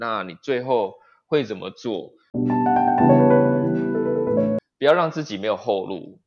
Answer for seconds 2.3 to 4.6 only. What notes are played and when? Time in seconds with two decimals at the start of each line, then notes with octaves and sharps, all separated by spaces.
2.34 B2 G3 B3 D4
2.50 A5
2.66 F#5
2.76 G5
2.88 G5
2.98 C#3 E3 G3 B3 D4 A5
3.09 C#5
3.19 B4
3.30 B4
3.63 E3 G3 B3
3.95 A4
4.05 B4
4.15 A4
4.27 A2 E3 A3 D4 B4
4.37 C#5